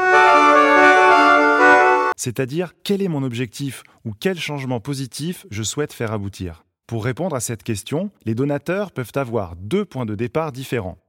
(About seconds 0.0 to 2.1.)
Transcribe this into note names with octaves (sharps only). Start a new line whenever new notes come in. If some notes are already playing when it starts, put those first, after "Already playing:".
Already playing: F#4
A4 D5
F5
D4 D5
D4 C#5
F#4
D5
A4
F5
D4
D4
F#4 B4
A4